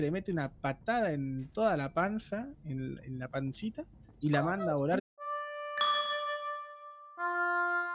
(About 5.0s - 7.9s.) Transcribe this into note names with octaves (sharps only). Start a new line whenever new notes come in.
D5
D6 A6
F4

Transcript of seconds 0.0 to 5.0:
le mete una patada en toda la panza, en, en la pancita, y la manda a volar